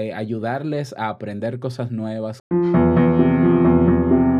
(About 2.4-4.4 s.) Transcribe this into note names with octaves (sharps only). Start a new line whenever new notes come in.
F3
E2
E2
C3
F3
E2
E2
C3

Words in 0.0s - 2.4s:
eh, ayudarles a aprender cosas nuevas,